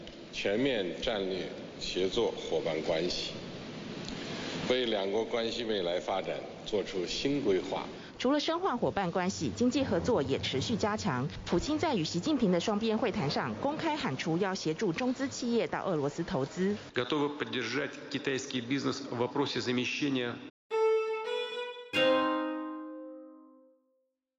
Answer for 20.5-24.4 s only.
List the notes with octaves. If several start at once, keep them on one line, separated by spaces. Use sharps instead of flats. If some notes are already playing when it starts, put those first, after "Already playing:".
A4
B4
C4 D#4 F5 G#5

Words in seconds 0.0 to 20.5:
全面战略协作伙伴关系，为两国关系未来发展做出新规划。除了深化伙伴关系，经济合作也持续加强。普京在与习近平的双边会谈上，公开喊出要协助中资企业到俄罗斯投资。